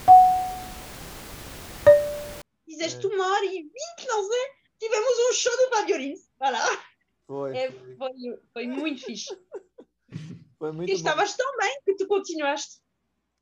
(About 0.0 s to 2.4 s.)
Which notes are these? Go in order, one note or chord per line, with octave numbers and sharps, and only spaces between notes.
F#5
D5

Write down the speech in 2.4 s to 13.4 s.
fizeste É. uma hora e vinte, não sei. Tivemos um show do Fábio Rins. Voilà. Foi, É, foi, foi, foi muito fixe. foi muito E bom. estavas tão bem que tu continuaste.